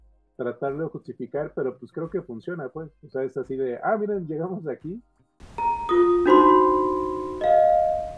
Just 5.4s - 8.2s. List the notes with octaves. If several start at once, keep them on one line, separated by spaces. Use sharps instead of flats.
A#5
F4 D#6
D4 D#4 F#4 C5 B5 C6
D#5 F5